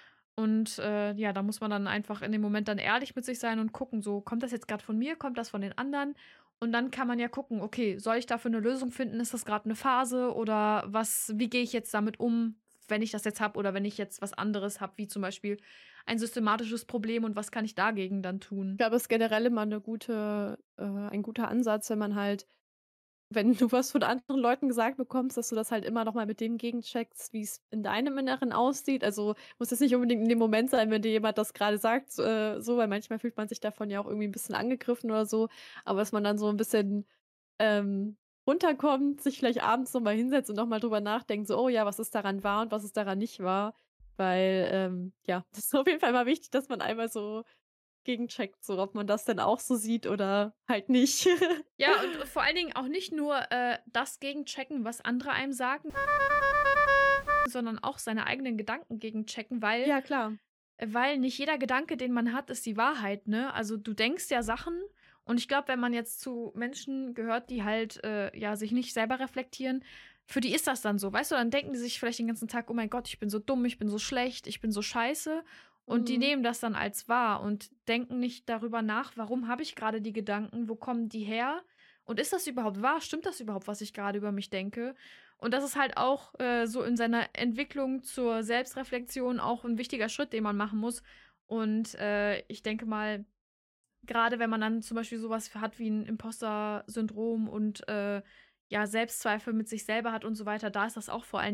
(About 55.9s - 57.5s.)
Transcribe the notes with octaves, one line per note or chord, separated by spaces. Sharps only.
C#5
D5
C#5
D5
C#5
D5
C#5
D5
C#5
D5